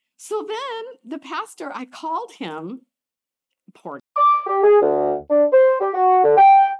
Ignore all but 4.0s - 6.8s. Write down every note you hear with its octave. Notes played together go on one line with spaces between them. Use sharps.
D6
G4
G#4
D2
D4
C5
G4
F#4
D3
G5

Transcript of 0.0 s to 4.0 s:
So then the pastor, I called him, poor